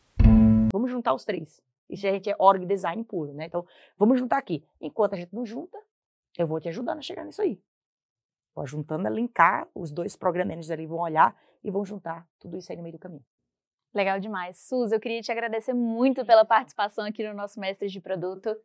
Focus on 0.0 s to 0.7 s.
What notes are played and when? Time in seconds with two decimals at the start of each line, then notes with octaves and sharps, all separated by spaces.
0.19 A#2
0.24 A2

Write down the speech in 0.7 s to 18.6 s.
Vamos juntar os três. Isso a gente é org design puro, né? Então, vamos juntar aqui. Enquanto a gente não junta, eu vou te ajudando a chegar nisso aí. Vou juntando a linkar, os dois programas ali vão olhar e vão juntar tudo isso aí no meio do caminho. Legal demais. Suzy, eu queria te agradecer muito pela participação aqui no nosso Mestre de Produto.